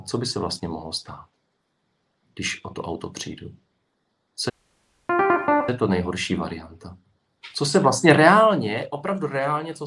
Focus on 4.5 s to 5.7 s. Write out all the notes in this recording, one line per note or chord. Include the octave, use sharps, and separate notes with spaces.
F4
G4
F4
D4